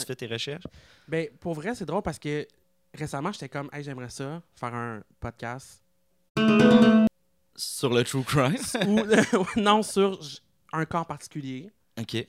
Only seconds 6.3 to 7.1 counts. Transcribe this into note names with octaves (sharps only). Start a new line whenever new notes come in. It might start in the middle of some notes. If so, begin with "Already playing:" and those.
A3
G#3
A3 B3
A#3
A3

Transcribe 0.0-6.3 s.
tu fais tes recherches? Ben, pour vrai, c'est drôle parce que récemment, j'étais comme, hey, j'aimerais ça, faire un podcast.